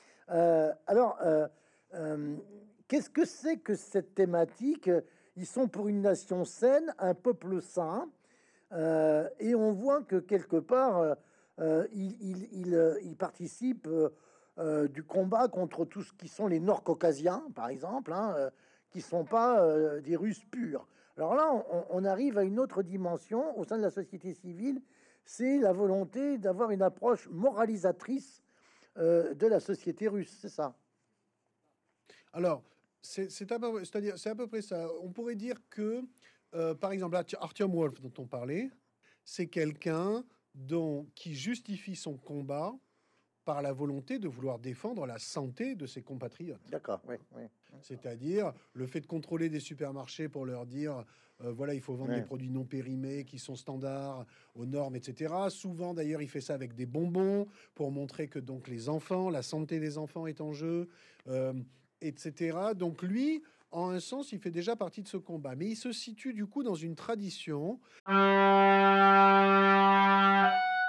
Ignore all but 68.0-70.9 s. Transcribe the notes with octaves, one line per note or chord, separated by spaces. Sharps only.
G3
F#5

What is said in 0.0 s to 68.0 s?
alors, qu'est-ce que c'est que cette thématique? Ils sont pour une nation saine, un peuple sain, et on voit que quelque part euh, il, euh, il, participe euh, du combat contre tout ce qui sont les Nord-Caucasiens, par exemple, hein, qui sont pas des Russes purs. Alors là, on, arrive à une autre dimension au sein de la société civile, c'est la volonté d'avoir une approche moralisatrice de la société russe, c'est ça? Alors, c'est à, à, peu près ça. On pourrait dire que, par exemple, Artyom Wolf, dont on parlait, c'est quelqu'un dont, qui justifie son combat par la volonté de vouloir défendre la santé de ses compatriotes. D'accord, oui, C'est-à-dire le fait de contrôler des supermarchés pour leur dire, euh, voilà, il faut vendre des produits non périmés qui sont standards aux normes, etc. Souvent, d'ailleurs, il fait ça avec des bonbons pour montrer que donc les enfants, la santé des enfants est en jeu, euh, etc. Donc lui, en un sens, il fait déjà partie de ce combat. Mais il se situe du coup dans une tradition